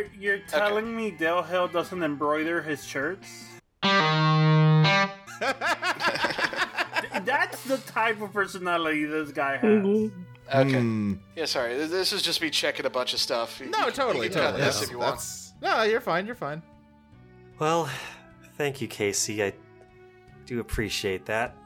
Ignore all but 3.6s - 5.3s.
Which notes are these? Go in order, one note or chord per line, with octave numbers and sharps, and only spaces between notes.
G3
D#3
G3